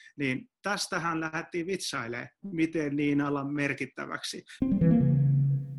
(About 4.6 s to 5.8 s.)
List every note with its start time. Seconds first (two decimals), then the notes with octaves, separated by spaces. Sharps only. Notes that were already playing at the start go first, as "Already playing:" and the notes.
4.62 C4
4.71 G3
4.81 E3
4.91 A#3
5.00 C#3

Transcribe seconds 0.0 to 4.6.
Niin tästähän lähdettiin vitsailemaan, miten niin alla merkittäväksi.